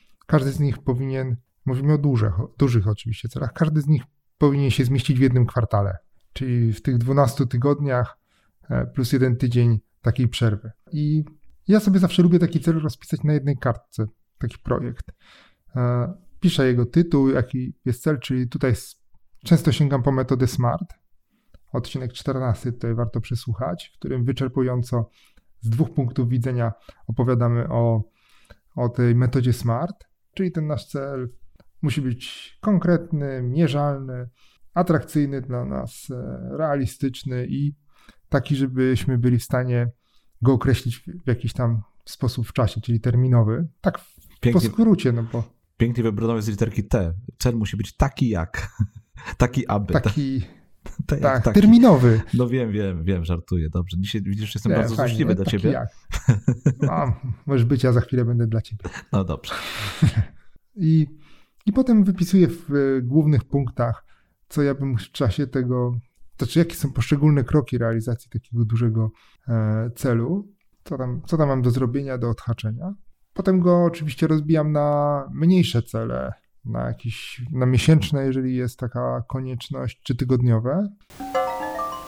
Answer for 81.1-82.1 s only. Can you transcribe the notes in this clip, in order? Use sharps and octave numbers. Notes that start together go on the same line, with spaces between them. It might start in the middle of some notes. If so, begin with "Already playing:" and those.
C#4
C5 D#5 F#5 C6 D6 E6
F5 A#5
D#4 D#5
E5 D6
C6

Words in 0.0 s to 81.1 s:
każdy z nich powinien, mówimy o dużych, dużych oczywiście celach, każdy z nich powinien się zmieścić w jednym kwartale, czyli w tych 12 tygodniach e, plus jeden tydzień takiej przerwy. I ja sobie zawsze lubię taki cel rozpisać na jednej kartce, taki projekt. E, piszę jego tytuł, jaki jest cel, czyli tutaj często sięgam po metodę SMART. Odcinek 14 tutaj warto przesłuchać, w którym wyczerpująco z dwóch punktów widzenia opowiadamy o, o tej metodzie SMART, czyli ten nasz cel musi być konkretny, mierzalny, atrakcyjny dla nas, e, realistyczny i taki, żebyśmy byli w stanie go określić w jakiś tam sposób w czasie, czyli terminowy. Tak Pięknie, po skrócie, no bo... Pięknie wybrano z literki T. Cel musi być taki jak, taki aby. Taki, tak, tak taki. terminowy. No wiem, wiem, wiem, żartuję. Dobrze. Dzisiaj widzisz, jestem nie, bardzo fajnie, złośliwy dla ciebie. Jak. No, możesz być, ja za chwilę będę dla ciebie. No dobrze. I, I potem wypisuję w głównych punktach, co ja bym w czasie tego, to znaczy jakie są poszczególne kroki realizacji takiego dużego e, celu, co tam, co tam mam do zrobienia, do odhaczenia. Potem go oczywiście rozbijam na mniejsze cele, na jakieś, na miesięczne, jeżeli jest taka konieczność, czy tygodniowe.